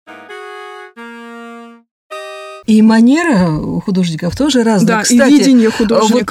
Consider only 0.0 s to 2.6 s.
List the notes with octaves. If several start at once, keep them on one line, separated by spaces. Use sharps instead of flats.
G#2 A#3 B3 D#4 E4
F#4 G#4
A#3
G4 D#5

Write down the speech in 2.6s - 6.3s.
И манера у художников тоже разная. Да, Кстати, и видение художников.